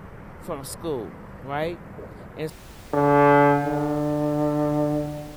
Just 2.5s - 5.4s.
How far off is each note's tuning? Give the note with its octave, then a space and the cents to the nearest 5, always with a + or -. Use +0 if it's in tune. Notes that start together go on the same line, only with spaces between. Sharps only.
D3 -35
D3 +20